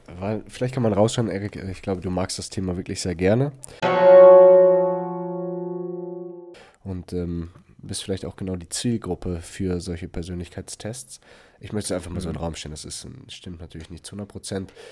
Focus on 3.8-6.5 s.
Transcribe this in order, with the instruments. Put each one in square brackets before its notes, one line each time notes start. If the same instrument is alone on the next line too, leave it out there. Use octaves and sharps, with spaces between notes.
[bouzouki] F3 F#3 F#4 C#5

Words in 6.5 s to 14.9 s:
und ähm, bist vielleicht auch genau die Zielgruppe für solche Persönlichkeitstests. Ich möchte es einfach mal so in den mhm. Raum stellen. Das ist, stimmt natürlich nicht zu 100 Prozent.